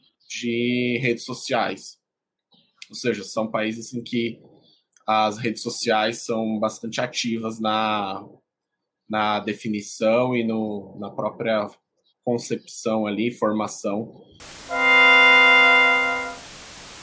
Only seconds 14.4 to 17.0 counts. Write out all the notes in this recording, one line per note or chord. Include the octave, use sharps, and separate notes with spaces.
C4 B4 D#5 F5